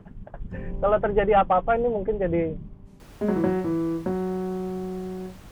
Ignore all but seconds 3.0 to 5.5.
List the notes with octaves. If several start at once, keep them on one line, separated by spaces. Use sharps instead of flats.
G#3
F#3
E3
F#3
E3
F#3